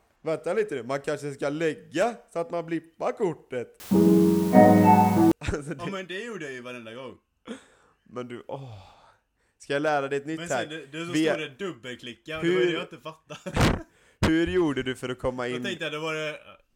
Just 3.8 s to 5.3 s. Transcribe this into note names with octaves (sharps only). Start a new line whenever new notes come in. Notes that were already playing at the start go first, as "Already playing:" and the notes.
F#2 E3 G#3
G#2 F#3 B3 D#5 F#5
F#5 A5
E3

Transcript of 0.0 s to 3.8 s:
Vänta lite nu, man kanske ska lägga så att man blippar kortet.